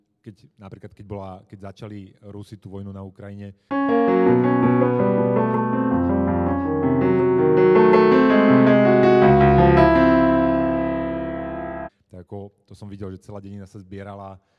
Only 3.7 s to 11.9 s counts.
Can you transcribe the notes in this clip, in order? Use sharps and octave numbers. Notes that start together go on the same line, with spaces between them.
C#4
A#3
F#3
B2
C#4
B2
B3
G3
B2
A3
A3
C4
F2
G3
F2
C#4
D#3
C3
F#3
F#3
D#3
F#3
A3
A3
C4
G#3
C3
G#3
F#4
F#4
C#2
C#2
F3
E4
C4